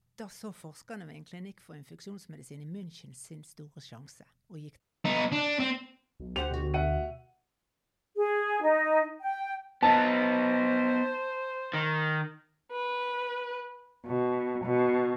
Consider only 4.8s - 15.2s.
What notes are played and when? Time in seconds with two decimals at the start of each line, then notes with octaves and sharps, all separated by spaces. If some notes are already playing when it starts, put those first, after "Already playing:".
5.05 B3 D#4
5.32 D4
5.60 C4
6.20 B1
6.36 D2 G4 C5 F#5 F7
6.51 B2 F#4
6.74 E5 F#5 D#7
8.17 G#4
8.62 D#4
9.21 G5
9.83 B3 D#4 C5 A5
11.74 D#3
12.72 B4
14.06 B2
14.64 B2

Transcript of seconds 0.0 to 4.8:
da så forskerne ved en klinikk for infeksjonsmedisin i München sin store sjanse, og gikk